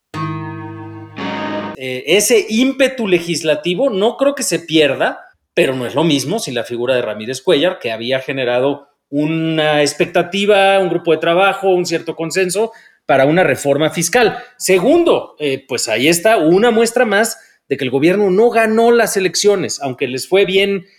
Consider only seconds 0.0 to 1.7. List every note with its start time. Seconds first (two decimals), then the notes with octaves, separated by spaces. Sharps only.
0.14 G#2 D#3 E4
1.18 G#2 F#3 C#4 D#4 C#6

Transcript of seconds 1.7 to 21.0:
eh, ese ímpetu legislativo no creo que se pierda, pero no es lo mismo si la figura de Ramírez Cuellar, que había generado una expectativa, un grupo de trabajo, un cierto consenso para una reforma fiscal. Segundo, eh, pues ahí está una muestra más de que el gobierno no ganó las elecciones, aunque les fue bien